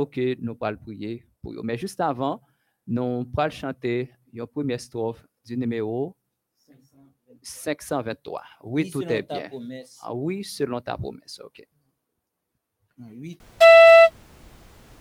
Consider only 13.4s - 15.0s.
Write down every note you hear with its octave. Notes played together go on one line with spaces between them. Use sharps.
E5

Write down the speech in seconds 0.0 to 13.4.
que nous allons prier pour eux. Mais juste avant, nous allons chanter une première strophe du numéro 523. Oui, tout est bien. Ah, oui, selon ta promesse. OK. Oui,